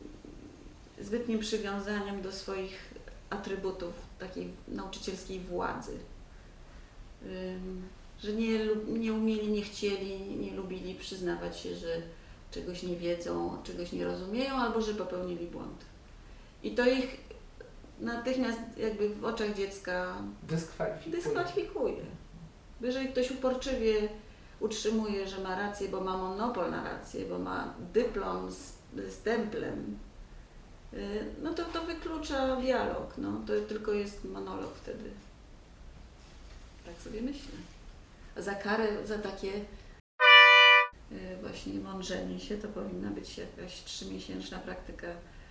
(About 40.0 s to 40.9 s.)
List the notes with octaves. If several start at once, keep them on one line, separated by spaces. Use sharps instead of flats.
B4 D5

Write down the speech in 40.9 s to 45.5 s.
właśnie mądrzenie się, to powinna być jakaś trzymiesięczna praktyka